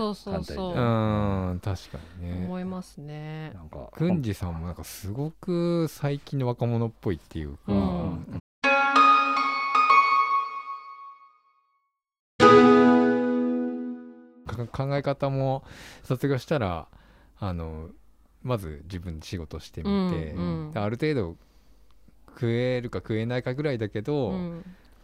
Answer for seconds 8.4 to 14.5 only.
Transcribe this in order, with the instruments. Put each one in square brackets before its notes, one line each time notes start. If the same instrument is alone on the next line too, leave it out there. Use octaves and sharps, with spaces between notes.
[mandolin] C#4
D#6
C#6
D#6
C#6
[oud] B3 E4 G#4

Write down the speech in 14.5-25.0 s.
か考え方も卒業したらあのまず自分で仕事してみて、うんうん。である程度食えるか食えないかぐらいだけど、うん